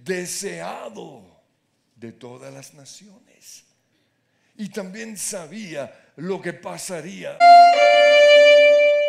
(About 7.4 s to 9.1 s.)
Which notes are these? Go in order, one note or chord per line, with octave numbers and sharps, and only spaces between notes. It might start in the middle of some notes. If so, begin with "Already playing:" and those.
Already playing: F5
D5